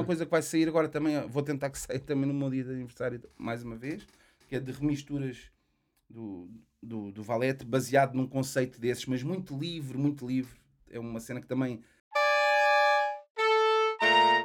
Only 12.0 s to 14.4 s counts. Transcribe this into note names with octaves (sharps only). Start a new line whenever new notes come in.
D5 G#5
A4
A#2 A3 A#5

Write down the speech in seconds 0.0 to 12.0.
uma coisa que vai sair, agora também vou tentar que saia também no meu dia de aniversário, mais uma vez, que é de remisturas do, do, do Valete, baseado num conceito desses, mas muito livre, muito livre. É uma cena que também